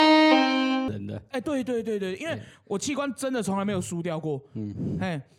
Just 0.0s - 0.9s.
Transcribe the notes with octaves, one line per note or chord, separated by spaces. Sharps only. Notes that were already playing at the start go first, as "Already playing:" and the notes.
Already playing: D#4
C4